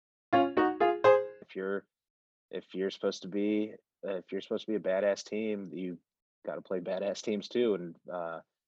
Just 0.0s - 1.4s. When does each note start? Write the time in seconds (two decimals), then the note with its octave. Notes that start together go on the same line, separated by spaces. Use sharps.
0.33 C#4 F4
0.57 D#4 F#4
0.80 F4 G#4
1.04 G#4 C5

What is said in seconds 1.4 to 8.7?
if you're if you're supposed to be if you're supposed to be a badass team, you got to play badass teams too, and uh,